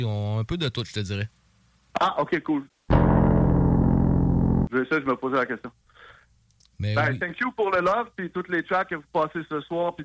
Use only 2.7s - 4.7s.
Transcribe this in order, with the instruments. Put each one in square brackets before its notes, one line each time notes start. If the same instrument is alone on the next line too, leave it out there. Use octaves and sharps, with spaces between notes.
[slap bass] F1 D2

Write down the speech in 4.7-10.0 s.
Je ça, je me posais la question. Mais Ben, oui. thank you pour le love, puis toutes les tracks que vous passez ce soir, puis